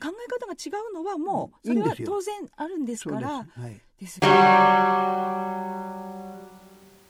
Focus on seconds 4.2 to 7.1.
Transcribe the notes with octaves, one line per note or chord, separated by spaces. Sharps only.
F#3 G3 F#4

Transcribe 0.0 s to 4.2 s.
考え方が違うのはもうそれは当然あるんですからです。